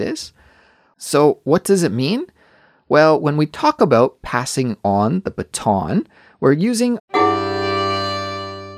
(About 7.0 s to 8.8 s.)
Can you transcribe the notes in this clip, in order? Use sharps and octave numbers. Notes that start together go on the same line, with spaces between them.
G2 D4 E4 G4 G#4 D5 F#5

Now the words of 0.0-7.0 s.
this. So, what does it mean? Well, when we talk about passing on the baton, we're using